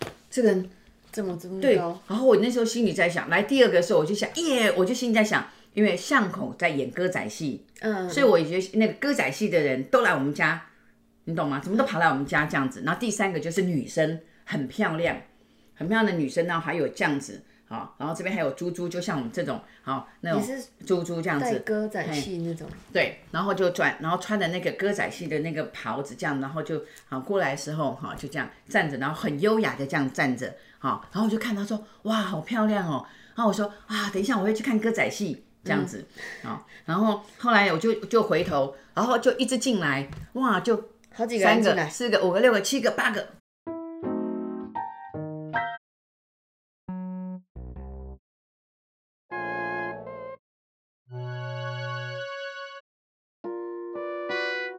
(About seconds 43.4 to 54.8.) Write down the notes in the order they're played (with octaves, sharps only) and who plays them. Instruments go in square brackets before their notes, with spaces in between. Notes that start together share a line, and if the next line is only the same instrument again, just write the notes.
[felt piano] E4
F#3 A3 C4 D#4
G5 A5 A#5
D#3
F5 A#5 E6 G6 A#6 B6
[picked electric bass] F#3
B1
C2
[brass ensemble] A#1 A3 C#5 [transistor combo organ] F4 C6 [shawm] G#5
[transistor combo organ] C5
[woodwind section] B2 [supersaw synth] C#5 F#6
[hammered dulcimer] F4 A#4
[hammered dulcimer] B4 [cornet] D5
[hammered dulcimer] F#4 [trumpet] B4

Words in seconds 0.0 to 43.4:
这个人怎么这么高？对，然后我那时候心里在想，来第二个的时候，我就想耶，我就心里在想，因为巷口在演歌仔戏，嗯，所以我也觉得那个歌仔戏的人都来我们家，你懂吗？怎么都跑来我们家这样子。然后第三个就是女生，很漂亮。很漂亮的女生呢，还有这样子，好，然后这边还有猪猪，就像我们这种，好，那种猪猪这样子，歌仔戏那种，对，然后就转，然后穿的那个歌仔戏的那个袍子，这样，然后就好过来的时候，哈，就这样站着，然后很优雅的这样站着，好，然后我就看他说，哇，好漂亮哦，然后我说啊，等一下我会去看歌仔戏，这样子，好，然后后来我就就回头，然后就一直进来，哇，就好几个，三个、四个、五个、六个、七个、八个。